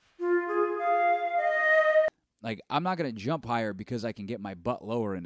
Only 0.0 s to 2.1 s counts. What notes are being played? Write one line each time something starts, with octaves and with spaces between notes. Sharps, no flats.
F4
G#4
F5
D#5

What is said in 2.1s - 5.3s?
like I'm not going to jump higher because I can get my butt lower in